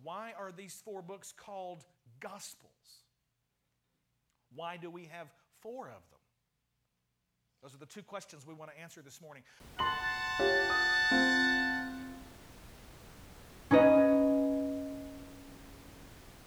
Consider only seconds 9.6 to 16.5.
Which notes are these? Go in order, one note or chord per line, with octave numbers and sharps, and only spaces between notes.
F#5 A5 C6 F#7
F4 G4 C#5
D#6
C4 F4
C#4 D#4 B4 D#5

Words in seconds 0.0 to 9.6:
Why are these four books called gospels? Why do we have four of them? Those are the two questions we want to answer this morning.